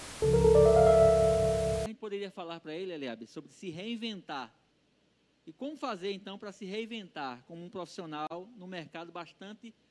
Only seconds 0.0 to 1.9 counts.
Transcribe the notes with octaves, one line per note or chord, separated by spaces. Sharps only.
C#2 C#3 F3 A4
A#4
A4
D5
E5
F5
E5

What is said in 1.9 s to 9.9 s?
gente poderia falar para ele, Eliabe, sobre se reinventar? E como fazer, então, para se reinventar como um profissional no mercado bastante